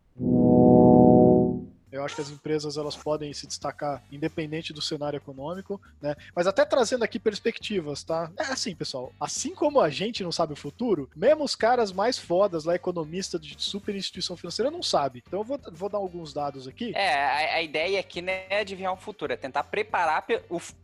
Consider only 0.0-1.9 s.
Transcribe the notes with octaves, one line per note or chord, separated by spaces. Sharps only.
C2 F2 G#2 B2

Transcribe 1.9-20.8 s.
Eu acho que as empresas elas podem se destacar independente do cenário econômico, né? Mas até trazendo aqui perspectivas, tá? É assim, pessoal, assim como a gente não sabe o futuro, mesmo os caras mais fodas lá, economistas de super instituição financeira, não sabe. Então eu vou, vou dar alguns dados aqui. É, a, a ideia aqui não é adivinhar o futuro, é tentar preparar